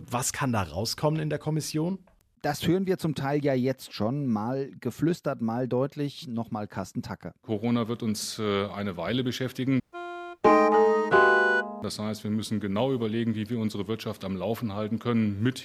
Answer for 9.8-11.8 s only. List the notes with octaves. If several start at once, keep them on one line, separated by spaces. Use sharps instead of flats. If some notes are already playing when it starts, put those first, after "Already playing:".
F4
G#3 A3 D#4 D#5 G5 G#5
D#4 A4 D#5 G#5
G#3 A#3 F#4 G4 B4 E5